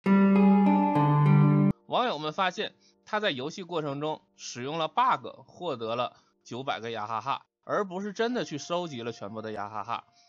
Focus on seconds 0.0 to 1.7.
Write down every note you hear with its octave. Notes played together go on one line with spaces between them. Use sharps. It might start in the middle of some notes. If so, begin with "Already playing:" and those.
G3
G#4
D4
D3
G3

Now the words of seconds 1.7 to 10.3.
网友们发现他在游戏过程中使用了 bug，获得了九百个呀哈哈，而不是真的去收集了全部的呀哈哈，